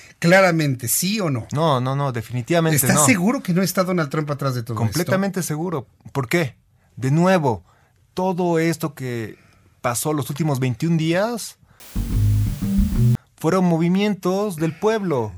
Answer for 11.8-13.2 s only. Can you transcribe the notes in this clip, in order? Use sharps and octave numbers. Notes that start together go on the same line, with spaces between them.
F#1
G#1 C#2
D3
D#3 G3
D2
D2 B2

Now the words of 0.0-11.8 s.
claramente, ¿sí o no? No, no, no, definitivamente ¿Estás no. seguro que no está Donald Trump atrás de todo Completamente seguro. ¿Por qué? De nuevo, todo esto que pasó los últimos 21 días